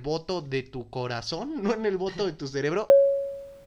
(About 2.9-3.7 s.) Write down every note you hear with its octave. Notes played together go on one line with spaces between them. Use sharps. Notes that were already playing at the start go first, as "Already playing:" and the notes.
Already playing: C#5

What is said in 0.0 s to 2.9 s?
voto de tu corazón, no en el voto de tu cerebro.